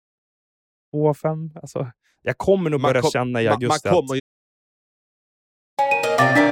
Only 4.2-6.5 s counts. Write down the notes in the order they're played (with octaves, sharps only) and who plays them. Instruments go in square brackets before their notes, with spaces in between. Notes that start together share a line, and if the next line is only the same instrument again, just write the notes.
[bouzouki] C#4 [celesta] G#5
[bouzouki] D#3 [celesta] D#7
[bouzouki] A#3 D#5
[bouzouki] C3 F4 D5 [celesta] F5 D6 A6
[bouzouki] D#3 D5 E5 [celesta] D4 B6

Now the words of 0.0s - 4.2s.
2-5? Alltså, jag kommer nog börja kom, känna i augusti Man, man kommer att...